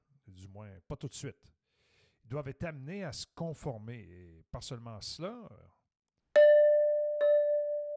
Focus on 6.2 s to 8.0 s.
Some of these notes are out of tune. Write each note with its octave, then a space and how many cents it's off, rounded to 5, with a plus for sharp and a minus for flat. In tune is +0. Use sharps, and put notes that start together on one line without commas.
D5 +20
D5 +5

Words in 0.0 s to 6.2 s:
Du moins, pas tout de suite. Ils doivent être amenés à se conformer. Et pas seulement cela,